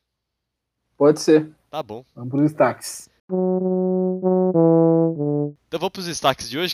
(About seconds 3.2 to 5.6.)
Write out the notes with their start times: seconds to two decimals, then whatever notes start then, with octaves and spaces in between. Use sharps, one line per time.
3.30 F#3
3.61 F#3
4.23 F#3
4.54 E3
5.16 D3